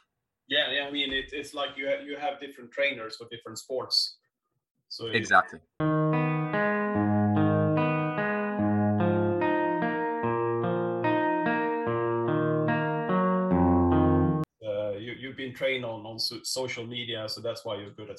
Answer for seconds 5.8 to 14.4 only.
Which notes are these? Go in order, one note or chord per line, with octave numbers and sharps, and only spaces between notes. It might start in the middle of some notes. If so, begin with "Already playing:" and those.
Already playing: D#3
B3
G#3
G#2
D#3
B3
G#3
G#2
F3
D#4
A#3
A#2
F3
D#4
A#3
A#2
D#3
A#3
F#3
F2
D#3